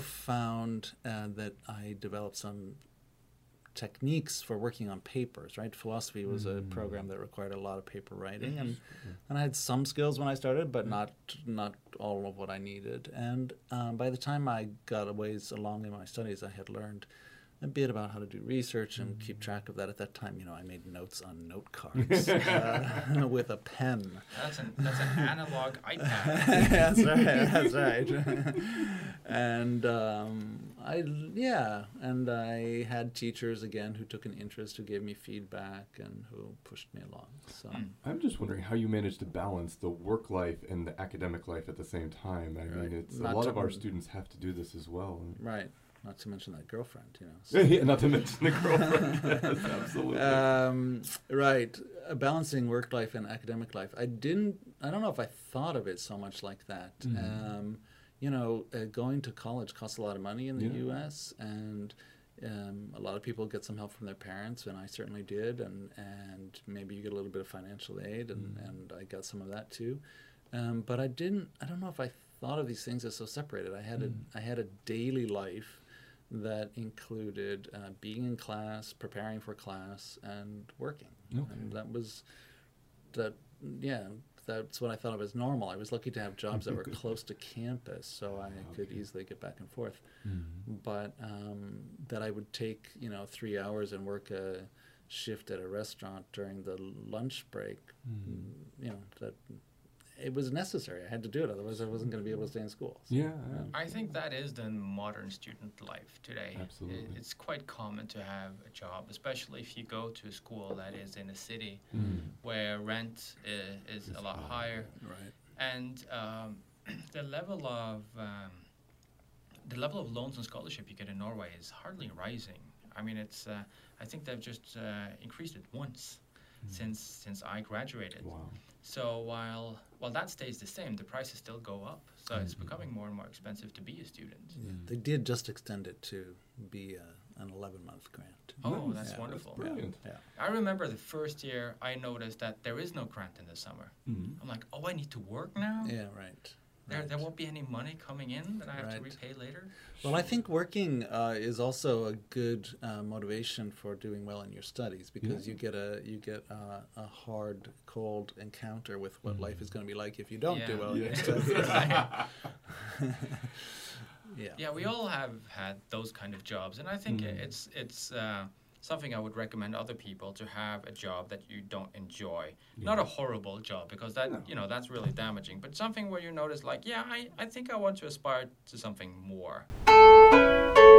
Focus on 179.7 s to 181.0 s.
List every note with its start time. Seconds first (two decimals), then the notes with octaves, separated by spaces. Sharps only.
179.87 A3 A4
180.31 C#4 E4 B4
180.76 A3 A4 C#5